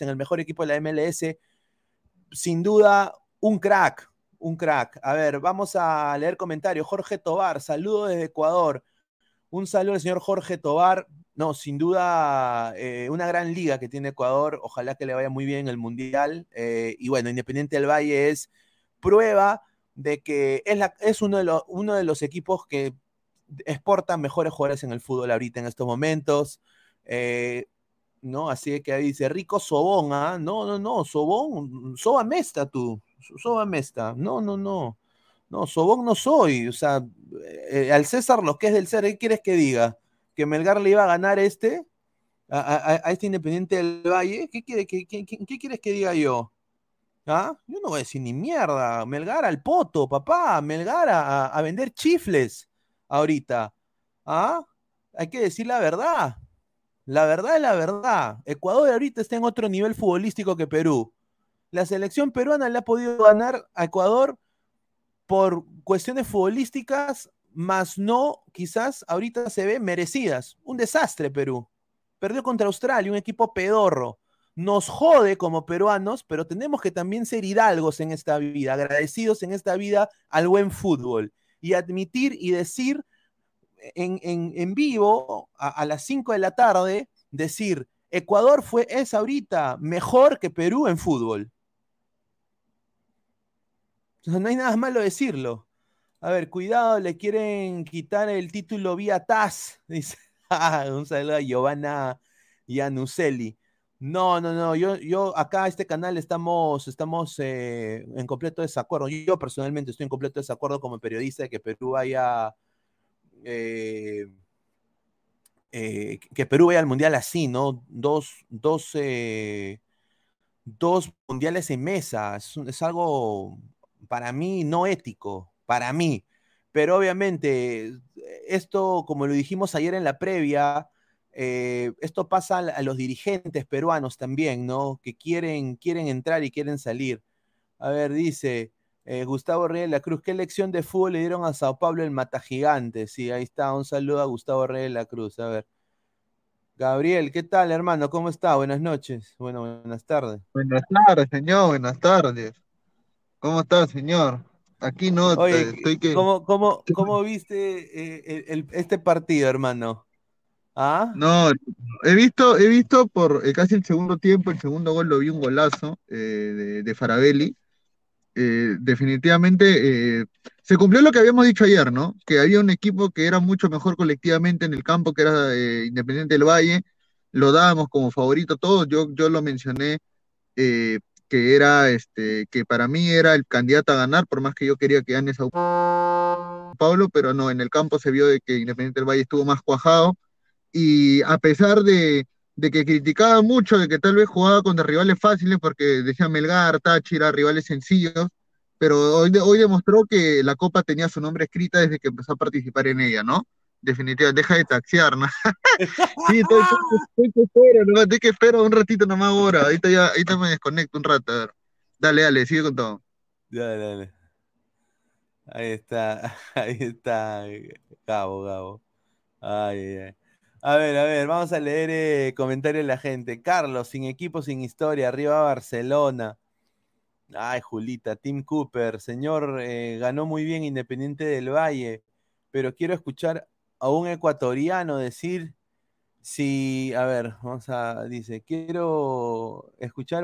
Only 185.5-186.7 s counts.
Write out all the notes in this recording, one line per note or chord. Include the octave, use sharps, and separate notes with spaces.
F3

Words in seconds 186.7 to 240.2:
Paulo, pero no, en el campo se vio de que Independiente del Valle estuvo más cuajado, y a pesar de, que criticaba mucho de que tal vez jugaba contra rivales fáciles, porque decía Melgar, Táchira, rivales sencillos, pero hoy, hoy demostró que la Copa tenía su nombre escrita desde que empezó a participar en ella, ¿no? Definitivamente, deja de taxear, ¿no? sí, estoy, estoy, que espero, ¿no? Estoy que espero un ratito nomás ahora, ahorita ya, ahorita me desconecto un rato, a ver. Dale, dale, sigue con todo. Dale, dale. Ahí está, ahí está, Gabo, Gabo. Ay, ay, ay. A ver, a ver, vamos a leer eh, comentarios de la gente. Carlos, sin equipo, sin historia, arriba Barcelona. Ay, Julita, Tim Cooper, señor, eh, ganó muy bien Independiente del Valle, pero quiero escuchar a un ecuatoriano decir si, a ver, vamos a, dice, quiero escuchar